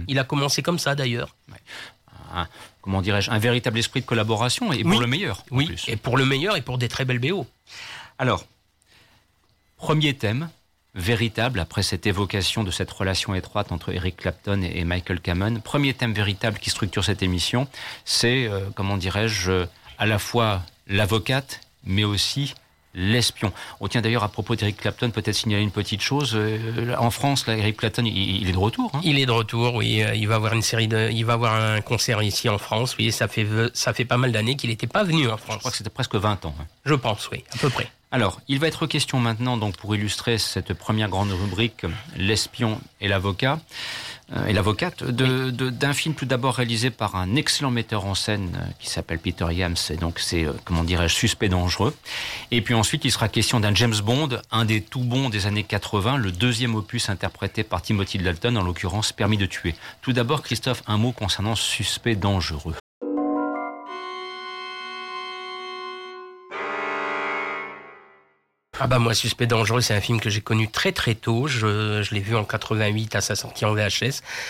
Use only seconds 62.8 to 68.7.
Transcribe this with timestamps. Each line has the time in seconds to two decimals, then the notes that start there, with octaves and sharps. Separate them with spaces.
63.02 B3 D4 F#4 A#4 B4
63.17 C#5 D#5 F#5 C6
63.36 B5 F6
63.53 F5 D6 C7
63.88 F#4 C6
66.51 D2 G#2 G3 A3 G#4 A#4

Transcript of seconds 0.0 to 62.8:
Il a commencé comme ça d'ailleurs. comment dirais-je, un véritable esprit de collaboration et pour le meilleur. Oui, et pour le meilleur et pour des très belles BO. Alors, premier thème, véritable, après cette évocation de cette relation étroite entre Eric Clapton et Michael Kamen, premier thème véritable qui structure cette émission, c'est, euh, comment dirais-je, à la fois l'avocate, mais aussi l'espion. On tient d'ailleurs à propos d'Eric Clapton, peut-être signaler une petite chose. Euh, en France, là, Eric Clapton, il, est de retour. Hein il est de retour, oui. Euh, il va avoir une série de, il va avoir un concert ici en France. Oui, ça fait ça fait pas mal d'années qu'il n'était pas venu en France. Je crois que c'était presque 20 ans. Hein. Je pense, oui, à peu près. Alors, il va être question maintenant, donc, pour illustrer cette première grande rubrique, l'espion et l'avocat. Euh, et l'avocate, d'un de, d'un film tout d'abord réalisé par un excellent metteur en scène euh, qui s'appelle Peter Yams, et donc c'est, euh, comment dirais-je, suspect dangereux. Et puis ensuite, il sera question d'un James Bond, un des tout bons des années 80, le deuxième opus interprété par Timothy Dalton, en l'occurrence Permis de tuer. Tout d'abord, Christophe, un mot concernant Suspect dangereux.